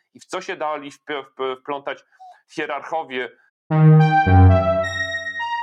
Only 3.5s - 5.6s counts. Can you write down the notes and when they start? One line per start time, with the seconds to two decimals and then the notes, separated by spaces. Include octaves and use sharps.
3.70 D#3
3.99 G5
4.26 F#2
4.49 E5
4.83 A#6
5.39 A#5